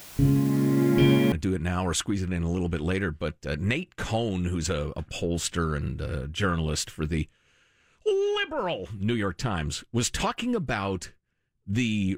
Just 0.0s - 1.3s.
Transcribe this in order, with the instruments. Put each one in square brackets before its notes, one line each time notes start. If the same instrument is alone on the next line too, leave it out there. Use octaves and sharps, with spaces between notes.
[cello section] A#2 G#3 C#4 F4 [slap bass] C#3
[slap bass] C#3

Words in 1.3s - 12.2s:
to do it now or squeeze it in a little bit later, but uh, Nate Cohn, who's a, a pollster and a journalist for the liberal New York Times, was talking about the